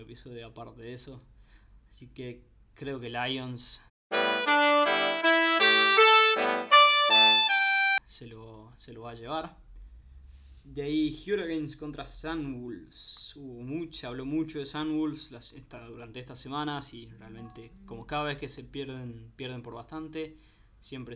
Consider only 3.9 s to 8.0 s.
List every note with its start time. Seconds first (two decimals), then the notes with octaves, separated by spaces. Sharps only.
4.10 A2 G3 B3 B4
4.47 D4
4.85 D3 G3 B3 E4
5.22 E4
5.60 A2 A3 G4
5.97 A4
6.35 A2 G3 B3
6.71 D5
7.09 A2 A3 A5
7.47 G5